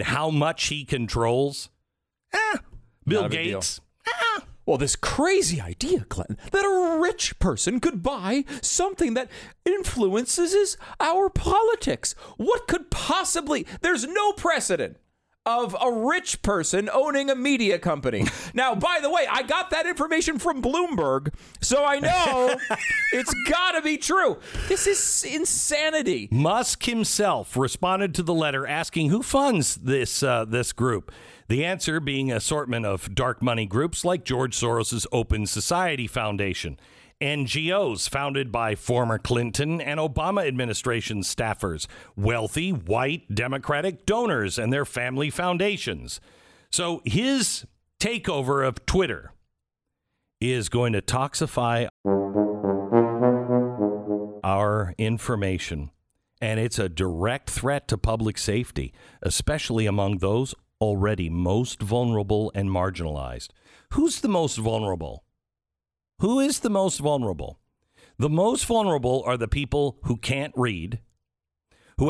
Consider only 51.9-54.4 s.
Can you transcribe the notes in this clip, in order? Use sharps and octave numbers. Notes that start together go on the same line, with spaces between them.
G2
G#2
G2
A#2
B2
B2
G#2
G#2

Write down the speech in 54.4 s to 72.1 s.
our information. And it's a direct threat to public safety, especially among those already most vulnerable and marginalized. Who's the most vulnerable? Who is the most vulnerable? The most vulnerable are the people who can't read, who